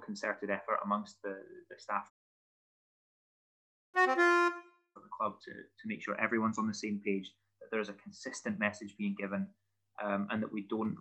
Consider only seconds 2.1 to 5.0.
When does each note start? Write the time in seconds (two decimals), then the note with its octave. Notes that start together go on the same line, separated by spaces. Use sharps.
3.96 F#4
4.07 C4
4.17 F4